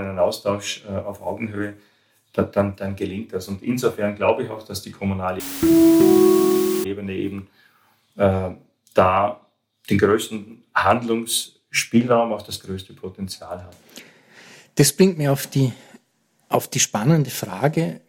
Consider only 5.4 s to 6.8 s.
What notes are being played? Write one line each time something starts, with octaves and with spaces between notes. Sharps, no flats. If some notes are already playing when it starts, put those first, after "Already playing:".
Already playing: C#4
E3 E4
G#3 F#4
C#4